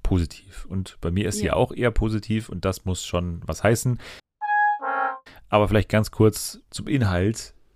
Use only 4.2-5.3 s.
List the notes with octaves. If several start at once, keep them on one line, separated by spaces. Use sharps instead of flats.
G#5
A3 C4 C#4 A#4 C5 G5